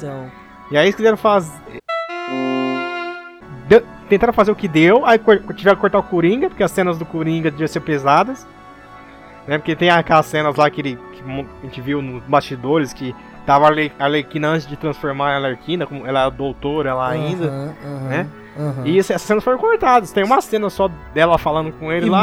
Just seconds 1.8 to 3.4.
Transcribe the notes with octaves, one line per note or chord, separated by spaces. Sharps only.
E5
F4
C3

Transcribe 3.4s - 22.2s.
deu- tentaram fazer o que deu, aí tiveram que cortar o Coringa, porque as cenas do Coringa deviam ser pesadas. Né? Porque tem aquelas cenas lá que, ele, que a gente viu nos bastidores que tava a a Arlequina antes de transformar ela Arlequina, como ela é doutora lá ainda. Aham, né? aham. E essas cenas foram cortadas. Tem uma cena só dela falando com ele E lá.